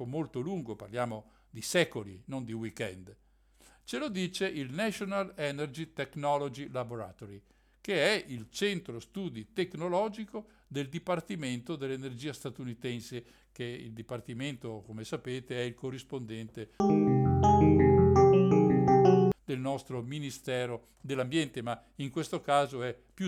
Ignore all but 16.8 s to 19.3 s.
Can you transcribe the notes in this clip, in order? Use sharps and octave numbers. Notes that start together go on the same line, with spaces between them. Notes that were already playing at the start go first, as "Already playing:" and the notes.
Already playing: G#3 G4
D#3
C3
F2
G#3 G#4
D#3
C3
F2
C3 G4
F#3
D#3 G#4
C3
C3 G4
F#3 F#4